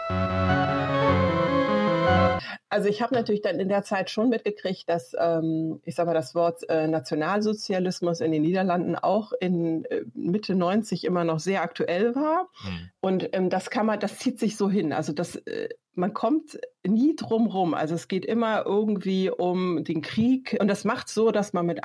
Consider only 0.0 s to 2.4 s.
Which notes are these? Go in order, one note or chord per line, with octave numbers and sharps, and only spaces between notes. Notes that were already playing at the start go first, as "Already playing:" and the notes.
Already playing: E5
F#2
F#2
C#3 F#5
E5
C#3
D#5
C#3 C#5
A4
F#2 C5
E3
C#4
G#3
E3
F#2 F#5
E5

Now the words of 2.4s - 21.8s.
also ich habe natürlich dann in der Zeit schon mitgekriegt, dass ähm, ich sage mal das Wort äh, Nationalsozialismus in den Niederlanden auch in äh, Mitte 90 immer noch sehr aktuell war. Hm. Und ähm, das kann man, das zieht sich so hin. Also das äh, man kommt nie drum rum. Also es geht immer irgendwie um den Krieg und das macht so, dass man mit